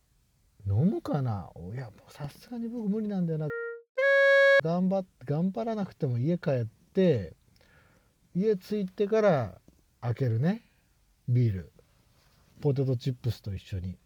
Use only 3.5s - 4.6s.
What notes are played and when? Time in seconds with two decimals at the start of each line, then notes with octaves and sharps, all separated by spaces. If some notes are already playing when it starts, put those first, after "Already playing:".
Already playing: A#4
3.98 C5
4.02 C#5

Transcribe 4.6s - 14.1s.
頑張って頑張らなくても家帰って家着いてから開けるね。ビール。ポテトチップスと一緒に。